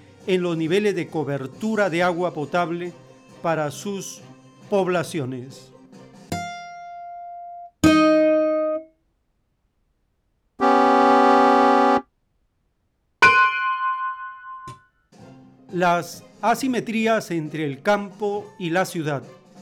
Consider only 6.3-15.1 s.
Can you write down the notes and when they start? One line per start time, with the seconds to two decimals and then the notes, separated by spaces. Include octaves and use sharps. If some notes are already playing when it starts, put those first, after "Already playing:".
6.32 F5
7.84 D#4 D#5
10.61 B3 C#4 G4
13.22 C6 F#6 D7 D#7